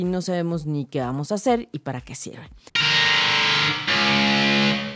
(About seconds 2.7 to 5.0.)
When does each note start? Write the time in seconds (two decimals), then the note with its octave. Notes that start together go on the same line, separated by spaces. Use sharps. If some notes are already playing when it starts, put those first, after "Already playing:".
2.76 D3 A#4
3.88 C#2